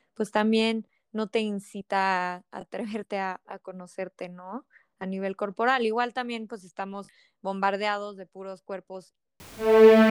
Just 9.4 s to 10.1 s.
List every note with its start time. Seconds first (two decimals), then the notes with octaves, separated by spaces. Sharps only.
9.56 A3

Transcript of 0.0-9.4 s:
pues también no te incita a, atreverte a, a, conocerte, ¿no? A nivel corporal. Igual también pues estamos bombardeados de puros cuerpos